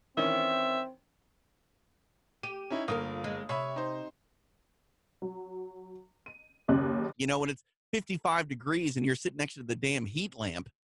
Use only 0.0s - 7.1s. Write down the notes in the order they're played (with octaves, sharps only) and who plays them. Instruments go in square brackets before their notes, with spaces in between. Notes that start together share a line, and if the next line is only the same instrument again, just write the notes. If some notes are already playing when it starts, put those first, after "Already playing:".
[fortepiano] D#3 E3 C#4 [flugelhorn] C4 [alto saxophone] E5
[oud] G4 [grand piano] D#7
[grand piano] C#4 D#4 E4
[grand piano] G1 A#3 D#6 [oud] F4 F#4 A#4
[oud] G#3
[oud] C3 [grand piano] C#5 E5 B5
[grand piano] D#4 C5
[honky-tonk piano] F#3
D#7
F#1 D#2 C#3 F#6